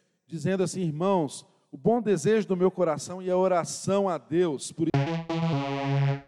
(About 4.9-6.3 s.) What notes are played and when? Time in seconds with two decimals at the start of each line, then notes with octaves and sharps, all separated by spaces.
4.94 C#3
5.06 E3
5.29 E3
5.42 E3
5.53 C#3